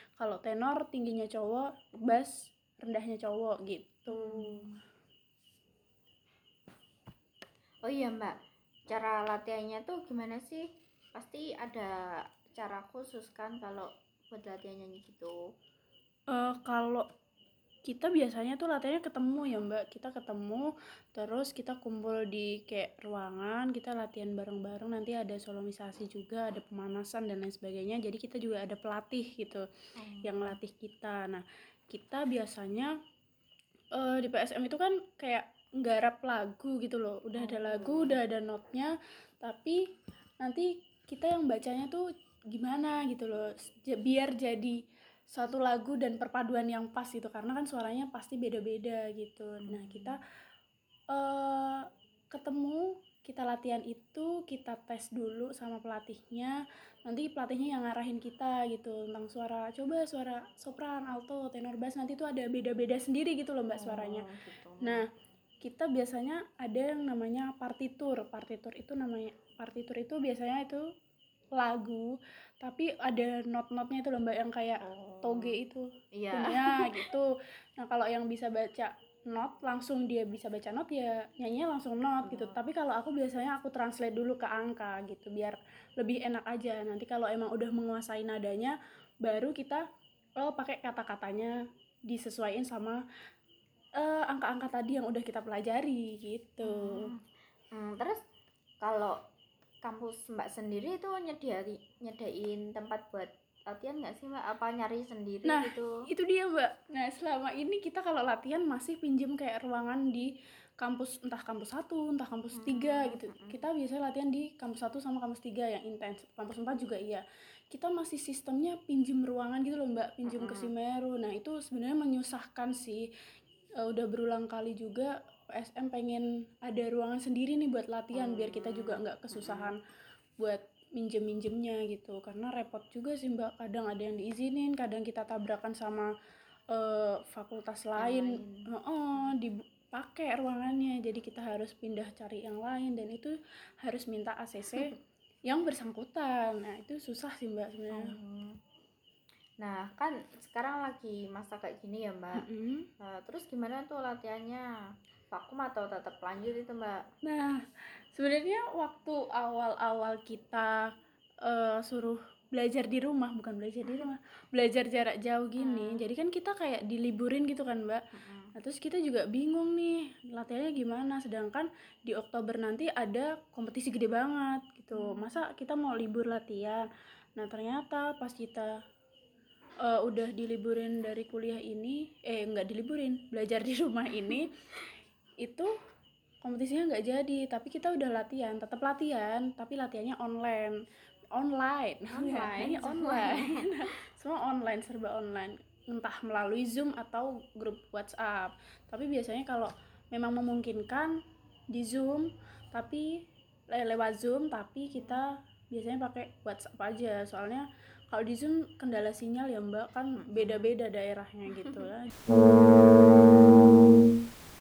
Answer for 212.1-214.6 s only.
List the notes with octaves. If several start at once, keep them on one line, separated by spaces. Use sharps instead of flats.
A2 A#3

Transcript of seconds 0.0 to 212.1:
Kalau tenor tingginya cowok, bass rendahnya cowok gitu. Oh iya Mbak, cara latihannya tuh gimana sih? Pasti ada cara khusus kan kalau buat latihan nyanyi gitu? Uh, kalau kita biasanya tuh latihannya ketemu ya mbak. Kita ketemu terus kita kumpul di kayak ruangan kita latihan bareng-bareng. Nanti ada solomisasi juga ada pemanasan dan lain sebagainya. Jadi kita juga ada pelatih gitu hmm. yang latih kita. Nah kita biasanya uh, di PSM itu kan kayak nggarap lagu gitu loh. Udah ada lagu oh. udah ada notnya. Tapi nanti kita yang bacanya tuh gimana gitu loh biar jadi satu lagu dan perpaduan yang pas gitu. Karena kan suaranya pasti beda-beda gitu. Nah hmm. kita uh, ketemu kita latihan itu kita tes dulu sama pelatihnya. Nanti pelatihnya yang ngarahin kita gitu tentang suara coba suara sopran alto tenor bass nanti tuh ada beda-beda sendiri gitu loh mbak suaranya. oh, gitu. nah kita biasanya ada yang namanya partitur. Partitur itu namanya partitur itu biasanya itu lagu tapi ada not-notnya itu lomba yang kayak oh. toge itu. Iya. Punya gitu. Nah kalau yang bisa baca not langsung dia bisa baca not ya nyanyinya langsung not gitu. Tapi kalau aku biasanya aku translate dulu ke angka gitu biar lebih enak aja. Nanti kalau emang udah menguasai nadanya baru kita oh pakai kata-katanya disesuaikan sama uh, angka-angka tadi yang udah kita pelajari gitu. Hmm. Hmm, terus kalau kampus Mbak sendiri itu nyediain nyediain tempat buat latihan nggak sih Mbak? Apa nyari sendiri nah, gitu? itu dia Mbak. Nah selama ini kita kalau latihan masih pinjem kayak ruangan di kampus entah kampus satu, entah kampus hmm. tiga gitu. Hmm. Kita biasanya latihan di kampus satu sama kampus tiga yang intens. Kampus empat juga iya. Kita masih sistemnya pinjem ruangan gitu loh Mbak, pinjem hmm. ke Simeru. Nah itu sebenarnya menyusahkan sih. Uh, udah berulang kali juga PSM pengen ada ruangan sendiri nih buat latihan hmm. biar kita juga nggak kesusahan hmm. buat minjem minjemnya gitu karena repot juga sih mbak kadang ada yang diizinin kadang kita tabrakan sama uh, fakultas lain, lain. Uh, uh, dipakai ruangannya jadi kita harus pindah cari yang lain dan itu harus minta ACC yang bersangkutan nah itu susah sih mbak sebenarnya hmm. Nah, kan sekarang lagi masa kayak gini ya, Mbak. Mm-mm. Nah, terus gimana tuh latihannya? Vakum atau tetap lanjut itu, Mbak? Nah, sebenarnya waktu awal-awal kita eh, suruh belajar di rumah, bukan belajar di rumah, belajar jarak jauh gini. Hmm. Jadi kan kita kayak diliburin gitu kan, Mbak. Mm-mm. Nah, terus kita juga bingung nih latihannya gimana, sedangkan di Oktober nanti ada kompetisi gede banget gitu. Masa kita mau libur latihan? Nah, ternyata pas kita eh, udah diliburin dari kuliah ini, eh nggak diliburin, belajar di rumah ini, itu kompetisinya nggak jadi, tapi kita udah latihan, tetap latihan, tapi latihannya online, online, Online, semua. online, semua online, serba online, entah melalui Zoom atau grup WhatsApp. Tapi biasanya kalau memang memungkinkan di Zoom, tapi le- lewat Zoom, tapi kita biasanya pakai WhatsApp aja, soalnya kalau di Zoom kendala sinyal ya Mbak kan beda-beda daerahnya gitu ya.